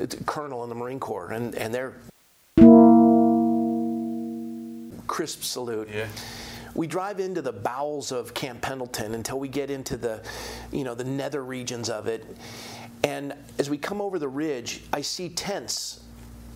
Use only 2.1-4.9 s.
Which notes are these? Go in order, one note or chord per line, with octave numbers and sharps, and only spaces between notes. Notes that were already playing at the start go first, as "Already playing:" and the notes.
A#3 E4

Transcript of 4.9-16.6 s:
crisp salute. Yeah. We drive into the bowels of Camp Pendleton until we get into the, you know, the nether regions of it. And as we come over the ridge, I see tents